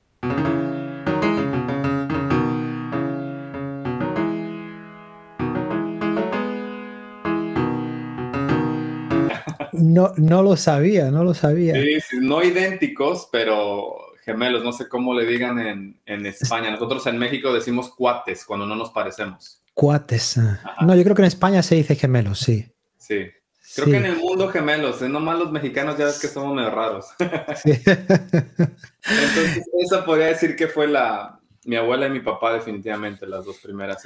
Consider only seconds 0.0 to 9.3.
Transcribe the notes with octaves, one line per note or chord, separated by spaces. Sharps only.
B2
C#3
D#3
C#3 E3
D#3 F#3
E3 G#3
C#3
B2
C#3
C#3
D#3
C#3
B2 D#3
C#3 E3
C#3
B2
D#3 F#3
E3 G#3
B2 D#3
D#3 F#3
E3 G#3
E3 G#3
F#3 A3
G#3 B3
E3 G#3
B2 D#3
B2
C#3
B2 D#3
C#3 E3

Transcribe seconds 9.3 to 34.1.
no, no lo sabía, no lo sabía. Sí, sí, no idénticos, pero gemelos, no sé cómo le digan en, en España. Nosotros en México decimos cuates cuando no nos parecemos. Cuates. Ah. No, yo creo que en España se dice gemelos, sí. Sí. Creo que en el mundo gemelos, ¿eh? nomás los mexicanos ya ves que somos medio raros. Entonces, eso podría decir que fue la, mi abuela y mi papá definitivamente las dos primeras